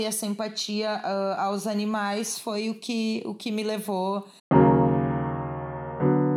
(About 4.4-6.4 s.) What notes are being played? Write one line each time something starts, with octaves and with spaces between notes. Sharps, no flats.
D#2 C#3 F#3 A#3
D3 F#3 B3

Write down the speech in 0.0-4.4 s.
e essa empatia uh, aos animais foi o que, o que me levou